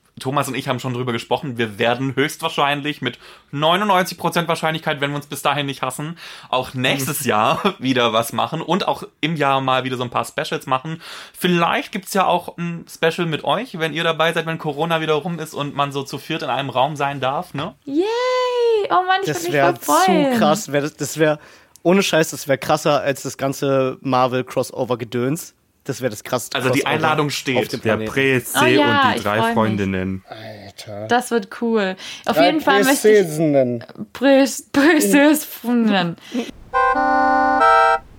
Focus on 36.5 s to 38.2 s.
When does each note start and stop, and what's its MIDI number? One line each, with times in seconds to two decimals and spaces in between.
36.74 36.92 71
36.74 36.92 72
36.74 36.92 79
36.94 37.59 60
36.94 37.59 62
37.60 37.95 70
37.60 37.95 76
37.60 37.95 79
37.60 37.95 88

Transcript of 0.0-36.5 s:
Thomas und ich haben schon drüber gesprochen. Wir werden höchstwahrscheinlich mit 99% Wahrscheinlichkeit, wenn wir uns bis dahin nicht hassen, auch nächstes Jahr wieder was machen und auch im Jahr mal wieder so ein paar Specials machen. Vielleicht gibt's ja auch ein Special mit euch, wenn ihr dabei seid, wenn Corona wieder rum ist und man so zu viert in einem Raum sein darf, ne? Yay! Oh Mann, ich Das würde mich wäre voll freuen. zu krass. Wär das das wäre, ohne Scheiß, das wäre krasser als das ganze Marvel-Crossover-Gedöns. Das wäre das krasseste. Also die Einladung steht. Der. Prä-C Oh ja, und die drei freu mich. Freundinnen. Das wird cool. Auf jeden Fall möchte ich Funden.